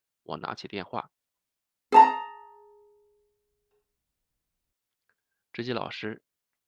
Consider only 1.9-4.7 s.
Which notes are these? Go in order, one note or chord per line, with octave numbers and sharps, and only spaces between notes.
G#4 A5 A#5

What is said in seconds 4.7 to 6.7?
知己老师，